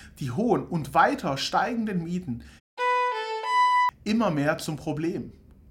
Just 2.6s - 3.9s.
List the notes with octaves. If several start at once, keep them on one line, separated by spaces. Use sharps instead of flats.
B4
A4
B5